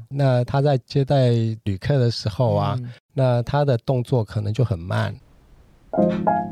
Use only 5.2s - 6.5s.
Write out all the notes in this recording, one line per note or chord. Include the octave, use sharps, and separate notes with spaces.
F5
G#1 G#2 F3 C5 D#5
F5 G#5